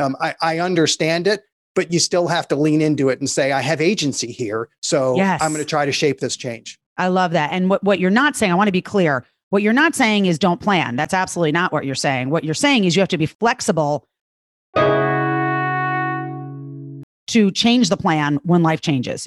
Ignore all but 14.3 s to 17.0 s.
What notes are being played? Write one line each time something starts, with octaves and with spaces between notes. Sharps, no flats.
C#3 E4 F#4 D#5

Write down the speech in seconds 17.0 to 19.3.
to change the plan when life changes.